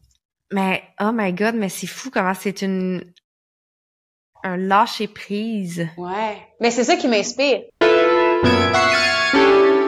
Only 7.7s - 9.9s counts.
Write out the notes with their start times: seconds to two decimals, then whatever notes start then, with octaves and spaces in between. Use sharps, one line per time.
7.81 E4 F4 A4 B4 E5
8.42 F#2 A#2 B3 E5 G#6 D7
8.73 E5 F#5 C#6 C7
8.92 C#6 F6 G#6 A6 C#7 D#7
9.33 C#4 D4 E4 G4 A4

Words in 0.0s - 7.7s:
Mais, oh my god, mais c'est fou comment c'est une, un lâcher prise. Ouais. Mais c'est ça qui m'inspire.